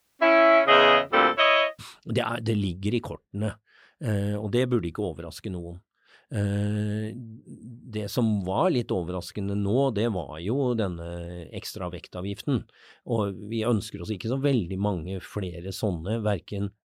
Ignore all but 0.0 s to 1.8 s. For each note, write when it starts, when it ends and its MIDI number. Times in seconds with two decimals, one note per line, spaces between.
0.22 0.60 61
0.22 0.60 64
0.66 0.98 40
0.66 0.98 49
0.66 0.98 68
0.66 0.98 75
0.66 0.98 76
1.12 1.27 38
1.12 1.27 46
1.12 1.27 55
1.12 1.27 60
1.12 1.27 69
1.37 1.63 64
1.37 1.63 73
1.37 1.63 75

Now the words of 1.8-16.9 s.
Det, er, det ligger i kortene, og det burde ikke overraske noen. Eh, det som var litt overraskende nå, det var jo denne ekstra vektavgiften. Og vi ønsker oss ikke så veldig mange flere sånne, verken